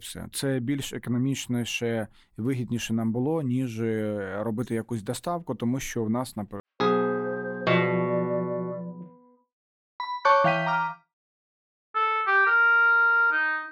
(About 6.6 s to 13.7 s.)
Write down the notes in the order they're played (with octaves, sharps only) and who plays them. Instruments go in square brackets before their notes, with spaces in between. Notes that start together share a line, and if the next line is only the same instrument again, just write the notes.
[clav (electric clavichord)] B1 G#4 [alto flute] C5
[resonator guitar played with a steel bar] B2 [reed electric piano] F3 [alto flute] D5
[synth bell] B5
C#5 A5 C#6 D6 F#6 G6
E3 F5 G5 G6 B6 D#7
A#5 D6 F6
[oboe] A4
G4
A#4
D#4